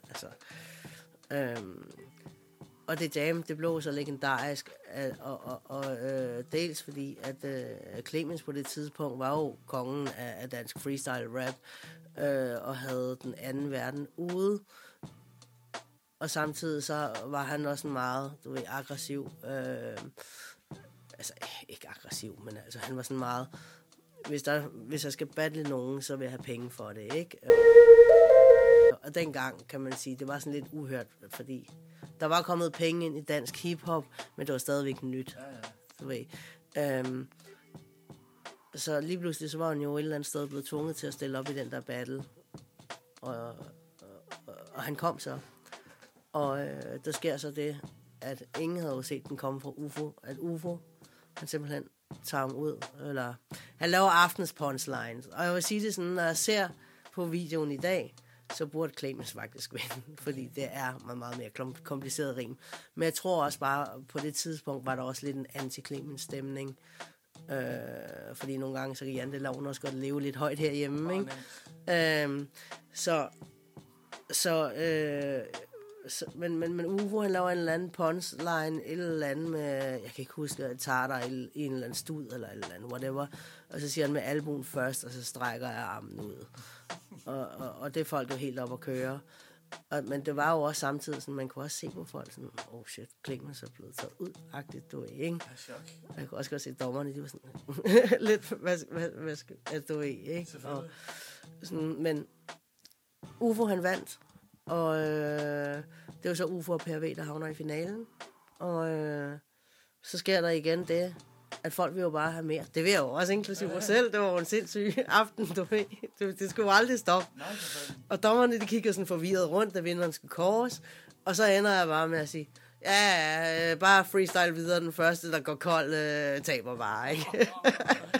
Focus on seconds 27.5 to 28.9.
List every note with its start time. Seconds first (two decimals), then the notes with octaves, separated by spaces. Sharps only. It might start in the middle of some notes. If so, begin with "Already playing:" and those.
Already playing: A#4
28.09 E5
28.30 C5
28.50 A#4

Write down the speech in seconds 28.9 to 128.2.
Og dengang, kan man sige, det var sådan lidt uhørt, fordi der var kommet penge ind i dansk hiphop, men det var stadigvæk nyt. Ja, ja. Du ved. Øhm, så lige pludselig, så var han jo et eller andet sted blevet tvunget til at stille op i den der battle. Og, og, og, og han kom så. Og øh, der sker så det, at ingen havde jo set den komme fra UFO. At UFO, han simpelthen tager ham ud, eller han laver aftens punchlines. Og jeg vil sige det sådan, når jeg ser på videoen i dag, så burde Clemens faktisk vinde, fordi det er meget, meget mere kompliceret rim. Men jeg tror også bare, på det tidspunkt var der også lidt en anti-Clemens stemning. Øh, fordi nogle gange, så kan Jan Lavn også godt leve lidt højt herhjemme, ikke? Øh, så, så øh, så, men, men, men Ufo, han laver en eller anden punchline, et eller andet med, jeg kan ikke huske, at tager der i en eller anden stud, eller et eller andet, whatever. Og så siger han med albuen først, og så strækker jeg armen ud. Og, og, og det er folk jo helt op at køre. Og, men det var jo også samtidig sådan, man kunne også se på folk sådan, oh shit, Clemens er blevet taget ud, agtigt, du er ikke? Og jeg kunne også godt se dommerne, de var sådan, lidt, hvad, hvad, hvad, hvad du er, ikke? Og, sådan, men Ufo han vandt, og øh, det var så UFO og PRV, der havner i finalen. Og øh, så sker der igen det, at folk vil jo bare have mere. Det vil jeg jo også, inklusive mig selv. Det var jo en sindssyg aften, du ved. Det, det skulle jo aldrig stoppe. Og dommerne, de kigger sådan forvirret rundt, da vinderen skal kores. Og så ender jeg bare med at sige, ja, øh, bare freestyle videre. Den første, der går kold, øh, taber bare, ikke?